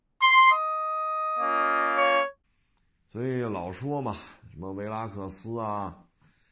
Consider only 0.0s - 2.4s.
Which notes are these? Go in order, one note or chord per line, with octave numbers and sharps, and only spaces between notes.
C6
D#5
A#3 C#4 F4
C#5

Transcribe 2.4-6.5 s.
所以老说嘛，什么维拉克斯啊，